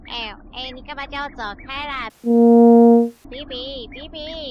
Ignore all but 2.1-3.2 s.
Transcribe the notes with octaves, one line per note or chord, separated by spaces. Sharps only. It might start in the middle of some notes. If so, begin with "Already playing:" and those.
A#3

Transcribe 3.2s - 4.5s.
比比，比比，